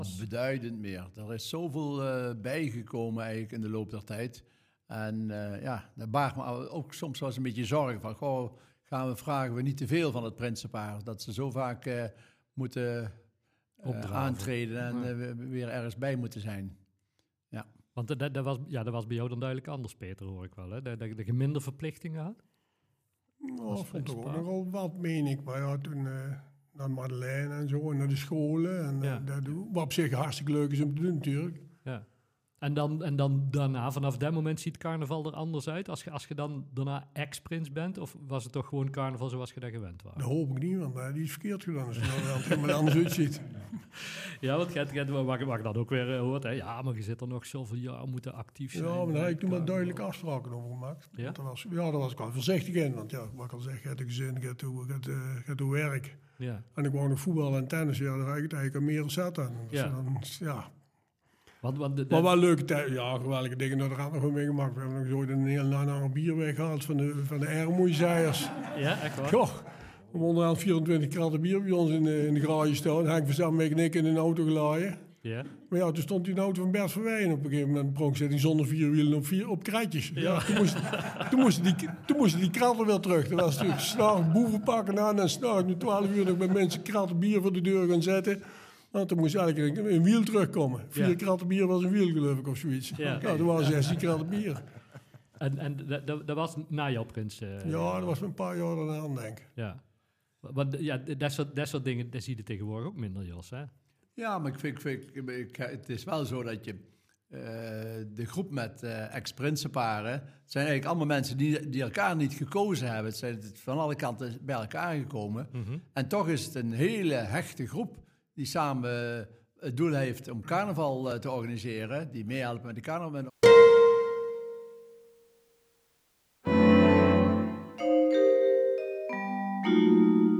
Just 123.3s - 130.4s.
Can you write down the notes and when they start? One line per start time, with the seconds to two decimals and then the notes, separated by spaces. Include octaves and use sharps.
123.43 A#4 C5
126.47 F#2 D3 E3 A3 C4 C#4 B4
127.78 D#4 C5 C#5 F5
128.11 G4 A#4 C5
128.78 D#5
129.09 G3 B3
129.63 F#3 A3 A#3 D#4 F4 F#4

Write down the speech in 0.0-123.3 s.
Ja, beduidend meer. Er is zoveel uh, bijgekomen eigenlijk in de loop der tijd. En uh, ja, daar baart me ook soms wel eens een beetje zorgen van... Goh, gaan we, vragen we niet te veel van het prinsenpaar? Dat ze zo vaak uh, moeten aantreden en weer ergens bij moeten zijn. Want dat, dat, was, ja, dat was bij jou dan duidelijk anders, Peter, hoor ik wel. Hè? Dat, dat, je minder verplichtingen had? Nou, vond ook nogal wat, meen ik. Maar ja, toen naar Madeleine en zo, en naar de scholen. En, ja. dat, wat op zich hartstikke leuk is om te doen, natuurlijk. Ja. En dan, en dan daarna, vanaf dat moment ziet carnaval er anders uit? Als je, als je dan daarna ex-prins bent? Of was het toch gewoon carnaval zoals je dat gewend was? Dat hoop ik niet, want uh, die is verkeerd gedaan. Als je er helemaal anders uitziet. ja, want je, je, wat, wat je dan ook weer uh, hoort, hè? ja, maar je zit er nog zoveel jaar, moeten actief zijn. Ja, maar daar heb ik toen maar duidelijk afspraken over gemaakt. Ja? Dat was, ja, daar was ik wel voorzichtig in. Want ja, wat ik al zeg, je hebt een gezin, je hebt, je werk. Ja. En ik wou nog voetbal en tennis, ja, daar heb ik eigenlijk aan meer zetten. Dus ja. Dan, ja, want, want de, Maar wel leuke tijd. Ja, geweldige dingen dat er aan nog meegemaakt. We hebben nog zo een heel lange bier weggehaald van de, van de. Ja, echt waar? Goh. We onderaan 24 kratten bier bij ons in de, in de garage staan. Henk Verzam en ik in een auto gelaaien. Ja. Maar ja, toen stond die auto van Bert Verwijn op een gegeven moment. Pronk zit zonder vier wielen op, vier, op krijtjes. Ja. toen, moest, toen, moesten die, toen moesten die kratten weer terug. Dat was natuurlijk s'nachts boeven pakken aan en s'nachts om 12 uur nog met mensen kratten bier voor de deur gaan zetten. Want toen moest eigenlijk een, wiel terugkomen. Vier ja. kratten bier was een wiel, geloof ik, of zoiets. Ja, ja toen waren 16 kratten bier. En, en dat, dat was na jouw prins? Uh, ja, dat was een paar jaar daarna, denk ik. Ja. Want ja, dat soort, dat soort dingen, dat zie je tegenwoordig ook minder, Jos, hè? Ja, maar ik vind, vind ik, het is wel zo dat je... Uh, de groep met uh, ex-prinsenparen zijn eigenlijk allemaal mensen die, die elkaar niet gekozen hebben. Het zijn van alle kanten bij elkaar gekomen. Mm -hmm. En toch is het een hele hechte groep die samen eh, het doel heeft om carnaval eh, te organiseren, die meehelpt met de, carnaval, met de